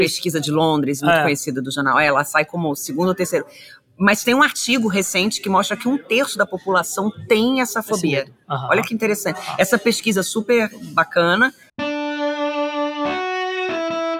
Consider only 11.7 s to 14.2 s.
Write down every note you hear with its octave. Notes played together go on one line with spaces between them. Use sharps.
D4
F#4
E4
E4